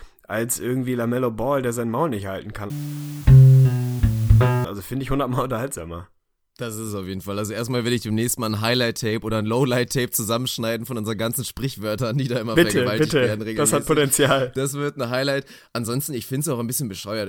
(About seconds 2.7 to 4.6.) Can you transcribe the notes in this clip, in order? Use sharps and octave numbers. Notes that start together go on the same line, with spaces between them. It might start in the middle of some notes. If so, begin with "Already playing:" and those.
Already playing: D3
C3
B2
A2
A2
B2